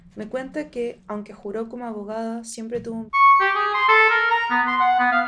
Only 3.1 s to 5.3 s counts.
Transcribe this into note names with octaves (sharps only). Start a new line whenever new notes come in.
C#6
G4
G#4
C6
A4
A#4
A#5
B3
C6
F#5
B3
F5